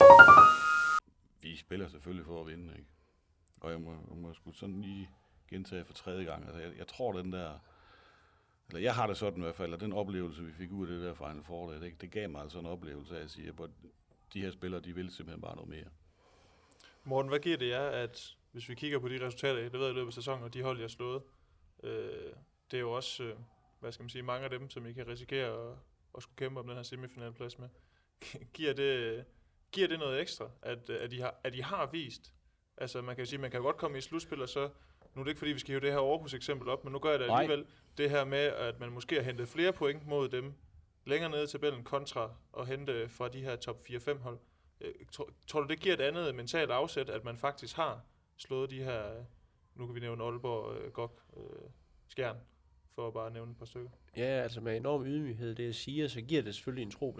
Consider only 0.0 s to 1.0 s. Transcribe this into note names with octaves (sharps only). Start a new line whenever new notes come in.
C#5
A#5
F6
D6
D#6